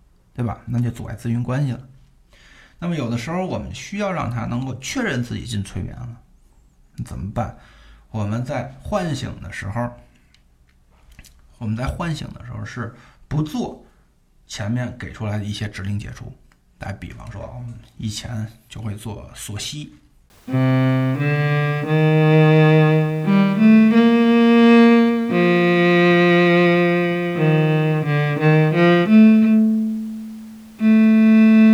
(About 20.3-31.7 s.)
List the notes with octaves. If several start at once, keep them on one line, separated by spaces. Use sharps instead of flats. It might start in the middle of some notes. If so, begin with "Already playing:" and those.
C3
D3
D#3
G3
A3
A#3
F3
D#3
D3
D#3
F3
A3
A3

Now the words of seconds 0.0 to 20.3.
对吧？那就阻碍咨询关系了。那么有的时候我们需要让他能够确认自己进催眠了，怎么办？我们在唤醒的时候，我们在唤醒的时候是不做前面给出来的一些指令解除。打比方说，我们以前就会做锁吸